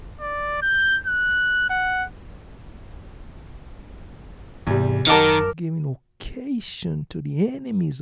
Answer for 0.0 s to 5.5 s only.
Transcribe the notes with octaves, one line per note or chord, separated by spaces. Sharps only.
D5
G6
F#6
F#5
E2 G#2 C3 G3
F#2 D#3 D#4 A#4 F#5 A5 D6 F6